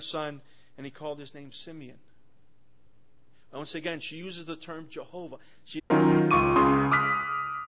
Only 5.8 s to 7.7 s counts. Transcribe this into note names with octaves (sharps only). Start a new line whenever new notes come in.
D#3 F#3 C#4 D#4 F4 A#4
C#2 F4 C#6 D6 D#7
C#2 C#3 C6 D#6
D6 D#6 F6 F#6 B6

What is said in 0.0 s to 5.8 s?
son, and he called his name Simeon. Once again, she uses the term Jehovah. She